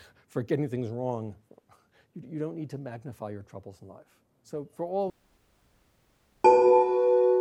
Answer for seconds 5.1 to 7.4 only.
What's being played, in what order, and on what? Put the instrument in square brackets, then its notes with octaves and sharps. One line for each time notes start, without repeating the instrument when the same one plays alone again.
[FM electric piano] F#4 B4 [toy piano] A5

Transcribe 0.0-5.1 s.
for getting things wrong. You, you don't need to magnify your troubles in life. So, for all